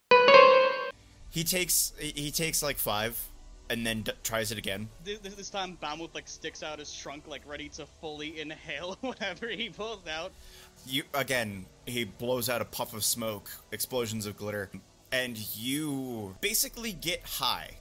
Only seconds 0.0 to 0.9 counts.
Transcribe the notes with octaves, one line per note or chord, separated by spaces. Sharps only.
B4
C#5
C5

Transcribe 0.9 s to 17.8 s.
he takes he takes like five and then d- tries it again. This, this time, Boundless like sticks out his trunk, like ready to fully inhale whatever he pulls out. You again he blows out a puff of smoke, explosions of glitter, and you basically get high.